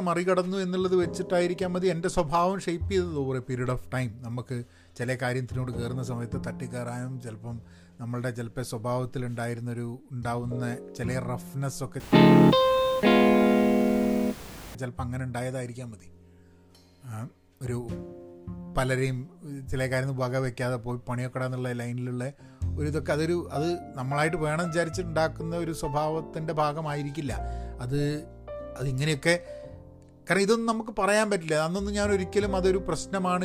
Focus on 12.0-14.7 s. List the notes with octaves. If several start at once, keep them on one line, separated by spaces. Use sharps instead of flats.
C#3 F3 A3 D#4 G#4 A4
C5
G#3 B3 F4